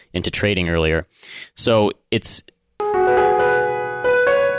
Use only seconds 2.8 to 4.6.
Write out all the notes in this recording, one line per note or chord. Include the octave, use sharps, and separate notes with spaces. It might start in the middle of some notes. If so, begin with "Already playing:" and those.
Already playing: G#4
F#4
B4
G#4
B4
B4
C#5